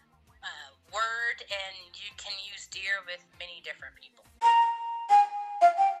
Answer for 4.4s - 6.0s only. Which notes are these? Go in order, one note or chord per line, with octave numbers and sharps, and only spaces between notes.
A#5
G#5
F5
G5